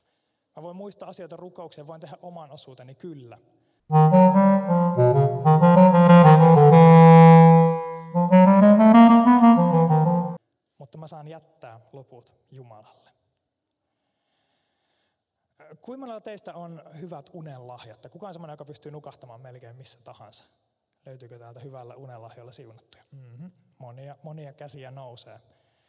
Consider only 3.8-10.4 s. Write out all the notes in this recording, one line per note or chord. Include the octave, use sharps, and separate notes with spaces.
D#3
F#3
G3
F3
B2
C#3
D#3
F3
F#3
F3
F3
D#3
E3
D3
E3
F3
F#3
G3
G#3
A3
A#3
A#3
B3
A#3
F3
E3
D#3
F3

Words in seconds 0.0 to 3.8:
Mä voin muistaa asioita rukouksia, voin tehdä oman osuuteni kyllä–